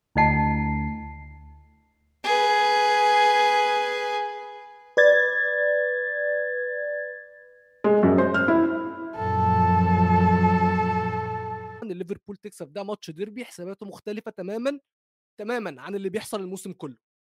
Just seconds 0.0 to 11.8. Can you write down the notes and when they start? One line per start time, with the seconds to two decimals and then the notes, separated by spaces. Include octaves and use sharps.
0.16 D2 E4 D#5 A5 C7
2.24 G#4 B4
4.97 B4 D5 G#6 A6
7.84 G#3
8.03 F#2
8.18 C5
8.34 F6
8.48 E4
9.16 F#2 A#2 F3 A4